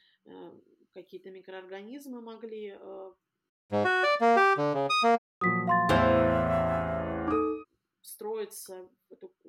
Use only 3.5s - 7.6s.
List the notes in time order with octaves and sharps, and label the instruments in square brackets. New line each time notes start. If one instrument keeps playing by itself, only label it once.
[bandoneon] G#2
F#4
D5
A#3
G4
D3
C#3
D#6
A#3
[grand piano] A#2 F3 F#3 [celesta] D#6 B6
[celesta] F5 C6 A6
[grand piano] A1 E2 [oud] E3 C4 [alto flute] E5
[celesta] D#4 A4 [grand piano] D6 D#6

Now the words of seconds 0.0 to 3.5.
Э, какие-то микроорганизмы могли э,